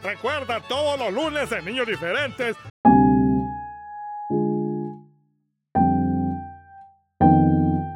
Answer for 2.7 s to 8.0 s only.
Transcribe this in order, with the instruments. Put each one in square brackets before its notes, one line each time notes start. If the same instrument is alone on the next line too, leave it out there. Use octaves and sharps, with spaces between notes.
[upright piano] D2 C3 G3 C4 G#5
D3 G#3 D4 F4
F2 D3 G3 C4 G5
F2 D#3 B3 G5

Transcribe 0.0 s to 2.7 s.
Recuerda todos los lunes en Niños Diferentes,